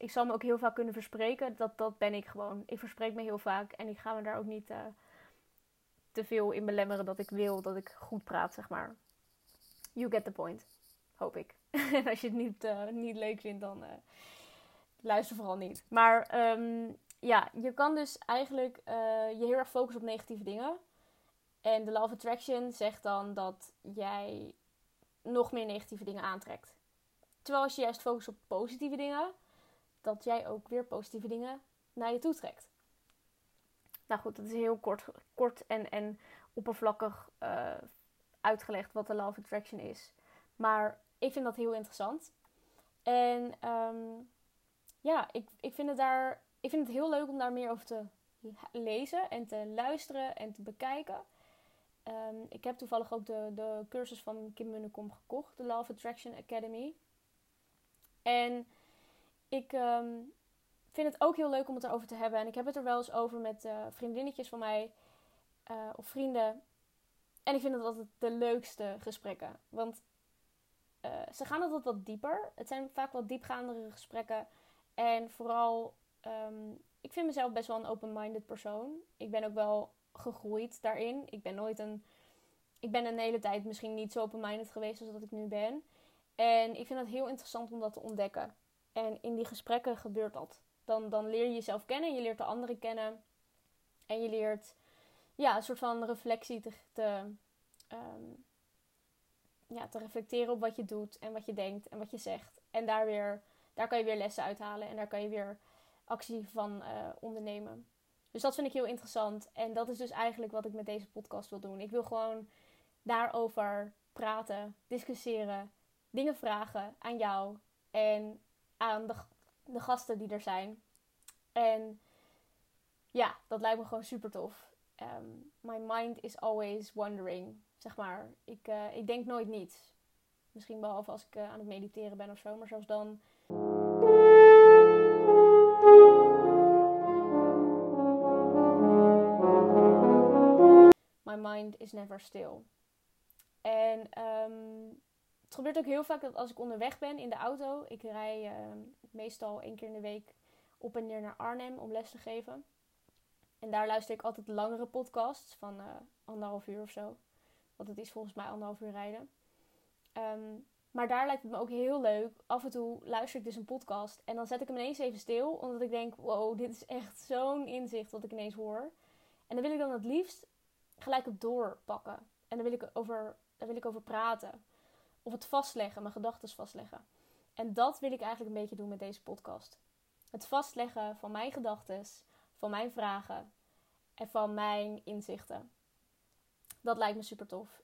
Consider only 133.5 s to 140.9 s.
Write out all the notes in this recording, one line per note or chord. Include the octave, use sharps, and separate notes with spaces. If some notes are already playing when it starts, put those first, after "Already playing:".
Already playing: G#2 F3
A4
G#2 F3
G#4
F2 D3 F3 G#4
F4
G#2 F3 F4
D4
C#4
G#2 F3 C#4
D4
G#3
G#2 F3 F#3
G#3
B3
C#4
G#2 F3 F4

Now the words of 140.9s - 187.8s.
my mind is never still. En um, het gebeurt ook heel vaak dat als ik onderweg ben in de auto, ik rij uh, meestal één keer in de week op en neer naar Arnhem om les te geven. En daar luister ik altijd langere podcasts van uh, anderhalf uur of zo. Want het is volgens mij anderhalf uur rijden. Um, Maar daar lijkt het me ook heel leuk. Af en toe luister ik dus een podcast en dan zet ik hem ineens even stil. Omdat ik denk, wow, dit is echt zo'n inzicht wat ik ineens hoor. En dan wil ik dan het liefst gelijk op doorpakken. En dan wil ik over, daar wil ik over praten. Of het vastleggen, mijn gedachten vastleggen. En dat wil ik eigenlijk een beetje doen met deze podcast. Het vastleggen van mijn gedachten, van mijn vragen en van mijn inzichten. Dat lijkt me super tof.